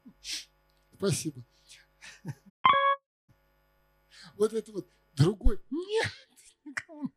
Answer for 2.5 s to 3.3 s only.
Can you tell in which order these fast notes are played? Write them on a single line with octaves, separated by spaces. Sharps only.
C6 C#6 C#5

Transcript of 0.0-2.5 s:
Спасибо.